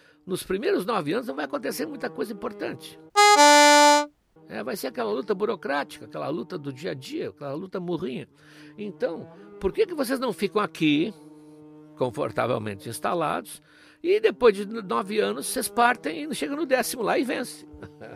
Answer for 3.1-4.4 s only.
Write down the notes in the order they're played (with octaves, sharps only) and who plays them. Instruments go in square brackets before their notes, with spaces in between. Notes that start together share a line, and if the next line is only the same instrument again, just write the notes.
[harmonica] G#4
D4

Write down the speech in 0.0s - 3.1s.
nos primeiros nove anos não vai acontecer muita coisa importante.